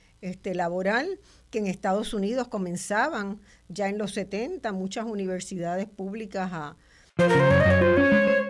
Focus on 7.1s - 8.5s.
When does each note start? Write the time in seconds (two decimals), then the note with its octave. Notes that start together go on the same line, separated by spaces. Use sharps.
7.19 F3 C5
7.29 A#4
7.34 C#3
7.40 C5
7.50 F#2 C#5
7.60 D#5
7.65 F#2 C#5
7.81 F4 C5
7.97 C#4 C#5
8.12 G#3
8.27 C5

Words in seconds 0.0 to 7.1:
este, laboral, que en Estados Unidos comenzaban ya en los 70 muchas universidades públicas a,